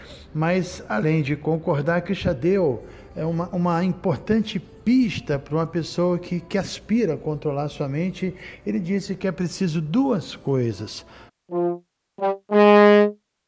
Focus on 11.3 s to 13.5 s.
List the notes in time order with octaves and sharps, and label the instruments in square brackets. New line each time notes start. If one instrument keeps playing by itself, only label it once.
[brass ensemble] F3
G3
G#3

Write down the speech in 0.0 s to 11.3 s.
mas além de concordar, Krishna deu é uma, uma importante pista para uma pessoa que, que aspira a controlar sua mente. Ele disse que é preciso duas coisas: